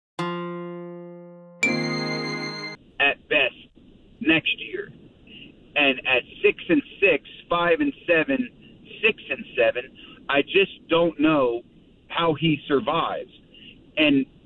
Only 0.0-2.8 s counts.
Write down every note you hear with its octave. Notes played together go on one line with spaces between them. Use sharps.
F3
D#3 G#3 A#3 C4 F4 C7 D7